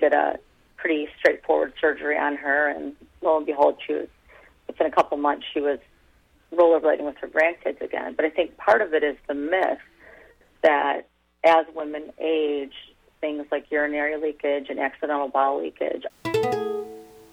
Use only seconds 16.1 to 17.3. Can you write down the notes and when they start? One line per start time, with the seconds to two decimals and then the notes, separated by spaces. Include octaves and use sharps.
16.25 E4
16.34 A4
16.43 B3
16.52 G#4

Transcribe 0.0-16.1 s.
did a pretty straightforward surgery on her, and lo and behold, she was within a couple months she was rollerblading with her grandkids again. But I think part of it is the myth that as women age, things like urinary leakage and accidental bowel leakage